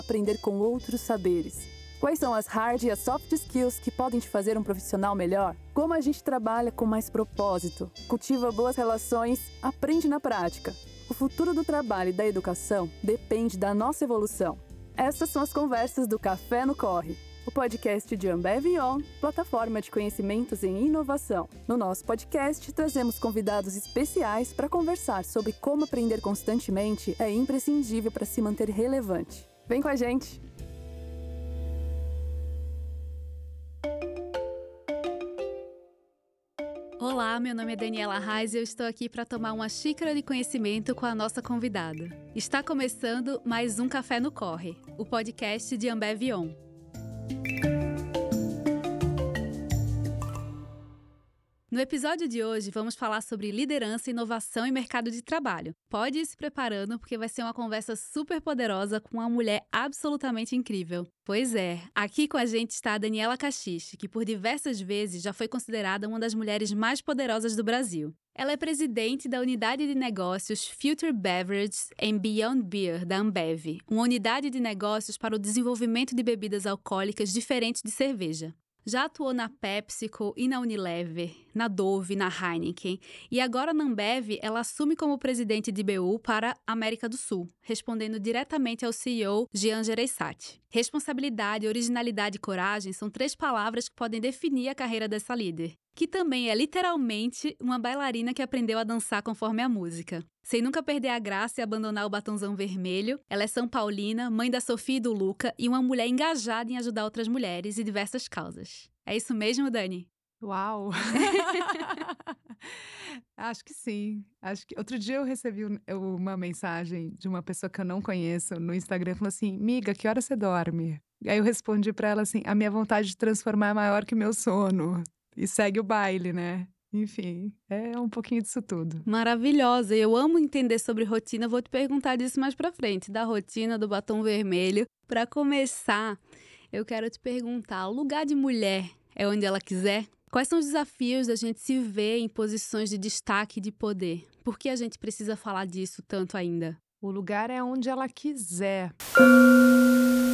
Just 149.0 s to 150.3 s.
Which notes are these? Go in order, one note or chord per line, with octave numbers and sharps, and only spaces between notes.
B3 C5 F6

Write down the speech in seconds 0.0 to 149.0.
a aprender com outros saberes? Quais são as hard e as soft skills que podem te fazer um profissional melhor? Como a gente trabalha com mais propósito, cultiva boas relações, aprende na prática. O futuro do trabalho e da educação depende da nossa evolução. Essas são as conversas do Café no Corre o podcast de Ambev On, plataforma de conhecimentos em inovação. No nosso podcast, trazemos convidados especiais para conversar sobre como aprender constantemente é imprescindível para se manter relevante. Vem com a gente! Olá, meu nome é Daniela Reis e eu estou aqui para tomar uma xícara de conhecimento com a nossa convidada. Está começando mais um Café no Corre, o podcast de Ambev On. Música No episódio de hoje, vamos falar sobre liderança, inovação e mercado de trabalho. Pode ir se preparando, porque vai ser uma conversa super poderosa com uma mulher absolutamente incrível. Pois é, aqui com a gente está a Daniela Caxixe, que por diversas vezes já foi considerada uma das mulheres mais poderosas do Brasil. Ela é presidente da unidade de negócios Future Beverages and Beyond Beer da Ambev, uma unidade de negócios para o desenvolvimento de bebidas alcoólicas diferentes de cerveja. Já atuou na PepsiCo e na Unilever, na Dove, na Heineken. E agora na Ambev, ela assume como presidente de BU para América do Sul, respondendo diretamente ao CEO Jean Gereissati. Responsabilidade, originalidade e coragem são três palavras que podem definir a carreira dessa líder que também é literalmente uma bailarina que aprendeu a dançar conforme a música. Sem nunca perder a graça e abandonar o batonzão vermelho, ela é São Paulina, mãe da Sofia e do Luca e uma mulher engajada em ajudar outras mulheres e diversas causas. É isso mesmo, Dani? Uau! Acho que sim. Acho que outro dia eu recebi uma mensagem de uma pessoa que eu não conheço no Instagram falou assim: "Miga, que hora você dorme?" Aí eu respondi para ela assim: "A minha vontade de transformar é maior que meu sono." E segue o baile, né? Enfim, é um pouquinho disso tudo. Maravilhosa. Eu amo entender sobre rotina. Vou te perguntar disso mais para frente, da rotina do batom vermelho. Para começar, eu quero te perguntar: o lugar de mulher é onde ela quiser? Quais são os desafios da gente se ver em posições de destaque e de poder? Por que a gente precisa falar disso tanto ainda? O lugar é onde ela quiser,